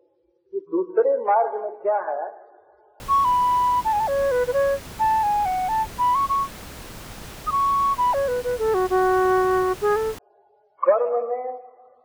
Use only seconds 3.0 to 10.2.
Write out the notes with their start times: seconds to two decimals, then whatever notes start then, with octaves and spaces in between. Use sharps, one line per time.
3.09 C#6
3.25 B5
3.85 A5
3.93 G#5
4.00 A5
4.08 C#5
4.31 B4
4.47 B4
4.53 C#5
5.00 A5
5.23 G#5
5.46 F#5
5.69 A5
5.99 B5
6.15 C#6
6.29 C#6
7.47 D#6
7.52 C#6
7.98 B5
8.14 C#5
8.28 B4
8.44 B4
8.59 A4
8.74 F#4
8.90 F#4
9.82 G#4
9.96 A4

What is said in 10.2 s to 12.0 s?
कर्म में